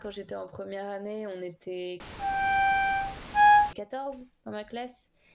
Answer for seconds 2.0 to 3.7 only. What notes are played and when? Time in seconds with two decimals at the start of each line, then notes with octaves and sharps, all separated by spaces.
2.21 G5
3.35 G#5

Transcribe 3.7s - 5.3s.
14 dans ma classe